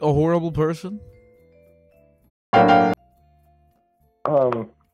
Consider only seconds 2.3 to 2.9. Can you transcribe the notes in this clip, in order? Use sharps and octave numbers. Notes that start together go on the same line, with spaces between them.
A2 F#3 A#3 D4 F5 G5
F5 G5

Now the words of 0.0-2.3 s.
a horrible person?